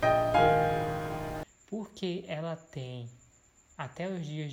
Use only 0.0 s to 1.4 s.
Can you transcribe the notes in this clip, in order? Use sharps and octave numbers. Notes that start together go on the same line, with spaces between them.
A#1 D#5 G5
G#2 D#3 F5 G#5